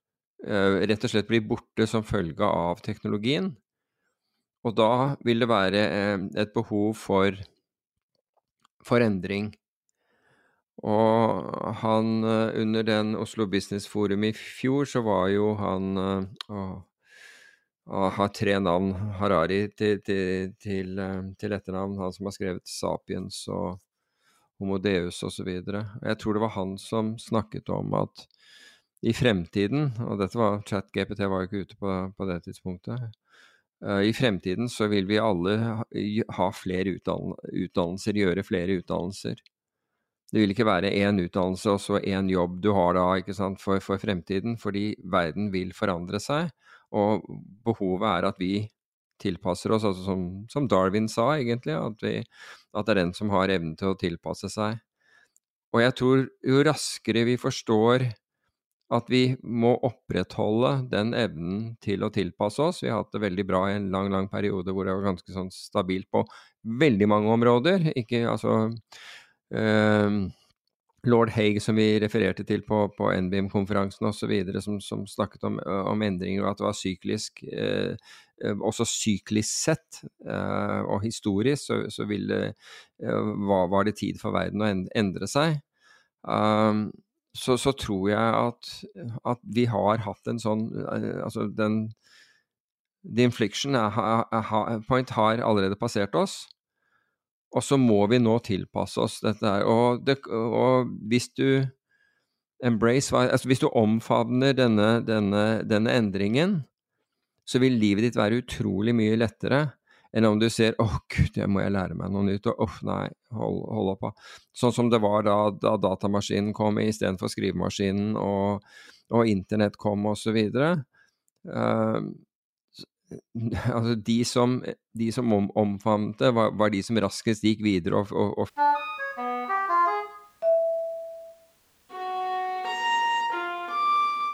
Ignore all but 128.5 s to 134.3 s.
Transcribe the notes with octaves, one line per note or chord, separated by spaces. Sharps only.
D4
D#6
C#5
B3
G4
F4
G#4
E5
F#4
A#5
F4
D6